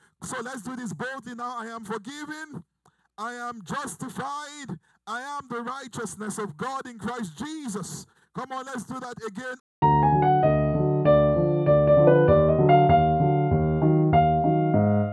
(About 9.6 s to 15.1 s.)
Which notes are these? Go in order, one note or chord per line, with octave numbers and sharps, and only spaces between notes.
D2 A#5
G#5
D3 F#3
F#5
D2 D#5
D3 F#3
D2 D5
D3 F3
D2 D5
D5
D3 F3
B4
D#2 D5
D#5
D3 F#3
F5
D#2 F5
D3 F#3
D#2
D#3 F#3
D#2 F5
D#3 F#3
G#2